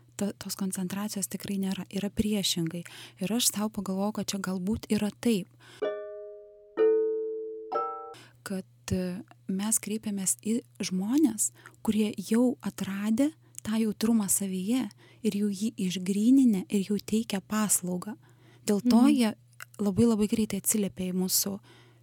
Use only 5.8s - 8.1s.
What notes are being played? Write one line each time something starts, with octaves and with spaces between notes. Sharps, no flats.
G#4 C5 D#5
E4 A4 C5
A#4 D5 G5 A#5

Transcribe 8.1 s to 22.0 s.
kad e, mes kreipiamės į žmonės, kurie jau atradė tą jautrumą savyje ir jau jį išgryninę ir jau teikia paslaugą. Dėl to mhm. jie labai labai greitai atsiliepia į mūsų